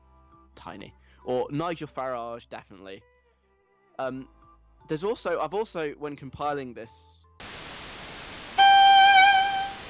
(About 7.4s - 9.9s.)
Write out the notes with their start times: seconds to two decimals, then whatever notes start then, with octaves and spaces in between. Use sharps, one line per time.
8.58 G5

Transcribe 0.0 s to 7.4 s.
tiny, or Nigel Farage, definitely. Um, there's also I've also when compiling this